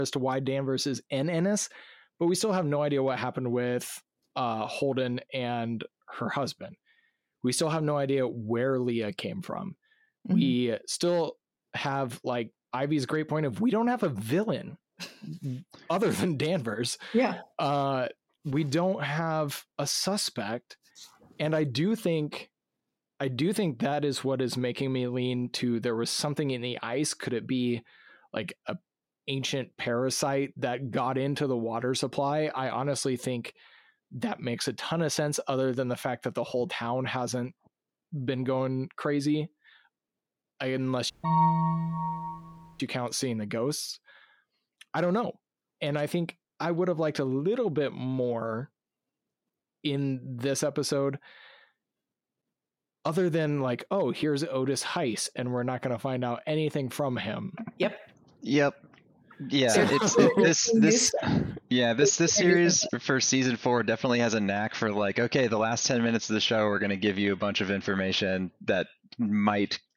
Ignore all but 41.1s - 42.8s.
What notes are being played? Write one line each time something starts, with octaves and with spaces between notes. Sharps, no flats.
E3 A#5 C#6